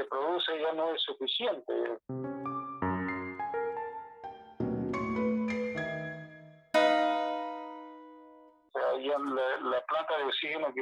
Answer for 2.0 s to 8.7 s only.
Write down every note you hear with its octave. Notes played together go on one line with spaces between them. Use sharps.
C3
C#4
D6
F#2
C7
G#5
A#4
A5
G5
D#2 B2 F#3 C#4
A2 C#5 C6 C#6 C#7
A3 B4 B5
B4 C7 D7
D#3 E5 G#6
D#4 B4 F5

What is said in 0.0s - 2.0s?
produce ya no es suficiente. O